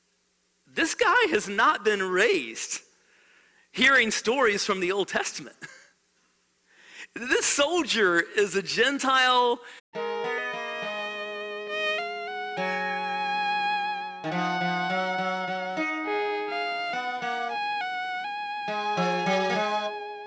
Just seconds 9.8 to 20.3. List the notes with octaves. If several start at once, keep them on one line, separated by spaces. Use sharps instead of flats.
G#3 A#4
B3
D#5
A#3
G#3
D#5
F5
F#5
F#3 G#5
D#3
F3 F#5
F3
F#3
F#3
F#3
D#4
G#4
F5
B3 F#5
A#3 F#5
G#5
F#5
G#5
G#3
F3
F#3
A#3
G#3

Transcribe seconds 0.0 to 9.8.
this guy has not been raised hearing stories from the Old Testament. this soldier is a Gentile.